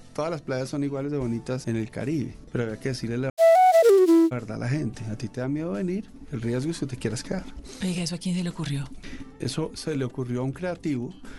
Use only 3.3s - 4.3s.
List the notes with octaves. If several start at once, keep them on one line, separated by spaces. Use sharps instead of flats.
E5
F#5
E5
A#4
G4
F#4
E4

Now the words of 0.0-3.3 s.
Todas las playas son iguales de bonitas en el Caribe, pero había que decirle la